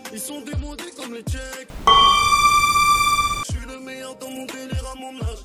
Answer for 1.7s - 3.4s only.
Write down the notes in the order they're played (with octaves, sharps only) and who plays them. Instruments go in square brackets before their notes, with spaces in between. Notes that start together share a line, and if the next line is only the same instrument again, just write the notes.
[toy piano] C#6 [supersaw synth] D6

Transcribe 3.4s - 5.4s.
Je suis le meilleur dans mon délire à mon âge.